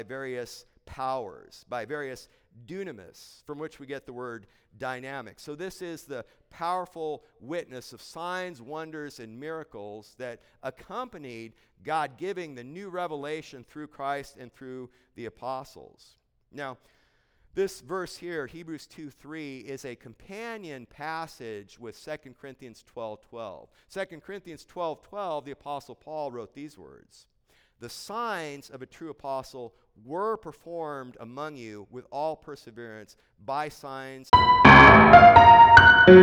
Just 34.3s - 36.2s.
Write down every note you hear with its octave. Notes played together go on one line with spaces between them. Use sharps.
B5
C#2
A1
F5
A#5
F#6
F#3